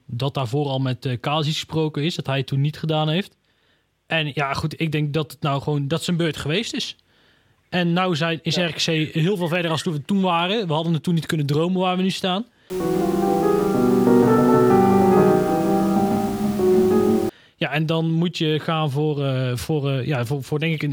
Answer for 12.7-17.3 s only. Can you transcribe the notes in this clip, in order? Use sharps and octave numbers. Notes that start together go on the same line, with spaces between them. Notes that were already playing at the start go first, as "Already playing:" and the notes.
Already playing: F#3
E3 F#4
G3
F4
G3
G4
E3
G3 G#4
G3
B2
G3
B2 A#4
B2
A4
B2
A4
B2
G2 G4
G2
G4
F#3
G#4
D#3
G3
E3
G3
G3
G#2 G4
G#2
G#2
G#2
F#3 F#4
A2
A2 G#4
A2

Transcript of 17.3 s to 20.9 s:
Ja, en dan moet je gaan voor, eh, voor, ja, voor, voor denk ik een,